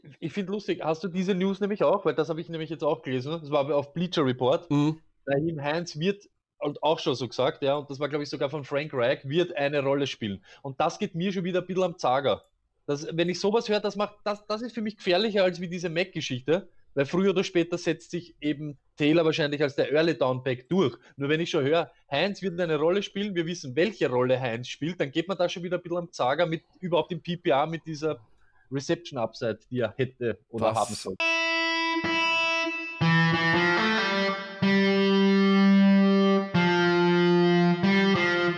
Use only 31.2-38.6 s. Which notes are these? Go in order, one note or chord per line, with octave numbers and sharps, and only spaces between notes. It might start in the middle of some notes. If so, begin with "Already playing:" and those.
Already playing: E4
E4
E3
E3
F3
A3
G3
G3
F3
G3
F3